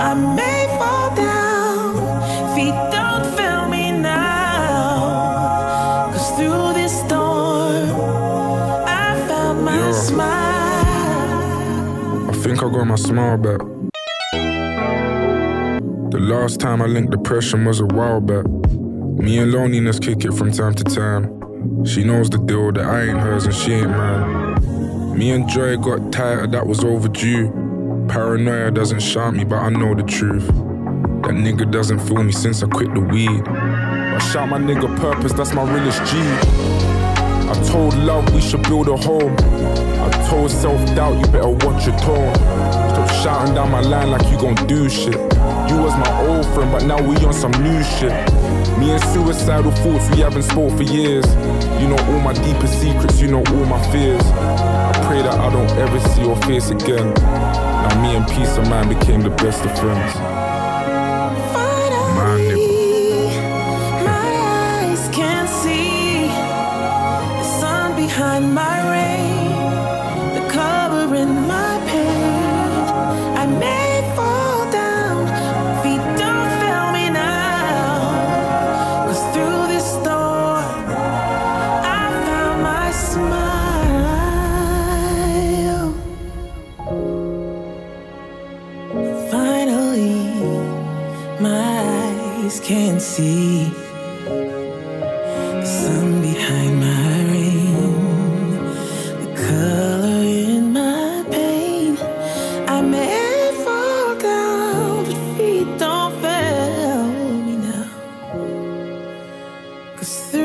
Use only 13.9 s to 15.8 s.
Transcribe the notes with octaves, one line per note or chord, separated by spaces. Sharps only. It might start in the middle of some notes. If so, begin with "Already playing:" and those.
D#5
E5
F#5
E2 E5 G5
B2 A3
E2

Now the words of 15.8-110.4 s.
The last time I linked depression was a while back. Me and loneliness kick it from time to time. She knows the deal that I ain't hers and she ain't mine. Me and Joy got tighter, that was overdue. Paranoia doesn't shout me, but I know the truth. That nigga doesn't feel me since I quit the weed. I shout my nigga purpose, that's my realest G. I told love we should build a home. I told self doubt you better watch your tone. Stop shouting down my line like you gon' do shit. You was my old friend, but now we on some new shit. Me and suicidal thoughts we haven't spoke for years. You know all my deepest secrets, you know all my fears. I pray that I don't ever see your face again. Now me and peace of mind became the best of friends. My nigga. My eyes can't see behind my rain, the color in my pain. I may fall down, feet don't fail me now. Cause through this storm, I found my smile. Finally, my eyes can see